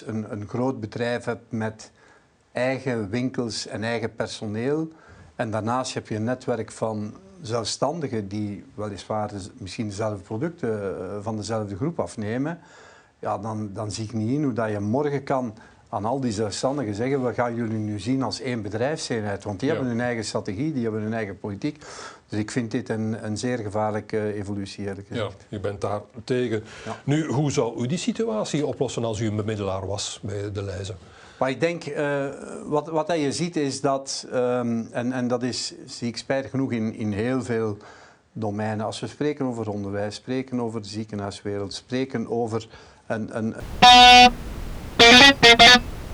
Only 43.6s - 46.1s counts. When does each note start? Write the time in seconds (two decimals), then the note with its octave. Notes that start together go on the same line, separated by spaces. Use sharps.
43.83 B3
45.01 A#3
45.11 B3
45.20 C#4
45.43 A#3
45.60 A#3
45.66 B3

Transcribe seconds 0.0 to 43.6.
een, een groot bedrijf hebt met eigen winkels en eigen personeel. En daarnaast heb je een netwerk van zelfstandigen die weliswaar misschien dezelfde producten eh, van dezelfde groep afnemen. Ja, dan, dan zie ik niet in hoe dat je morgen kan aan al die zelfstandigen zeggen, we gaan jullie nu zien als één bedrijfseenheid. Want die hebben hun eigen strategie, die hebben hun eigen politiek. Dus ik vind dit een, een zeer gevaarlijke evolutie, eerlijk gezegd. Ja, u bent daar tegen. Nu, hoe zou u die situatie oplossen als u een bemiddelaar was bij de lijzen? Maar ik denk, uh, wat, wat je ziet is dat, um, en, en dat is, zie ik spijtig genoeg in, in heel veel domeinen. Als we spreken over onderwijs, spreken over de ziekenhuiswereld, spreken over een, een,